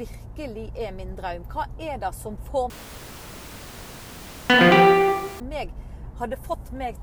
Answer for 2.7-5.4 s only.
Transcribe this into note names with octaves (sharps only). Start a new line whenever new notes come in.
B3
F3
G4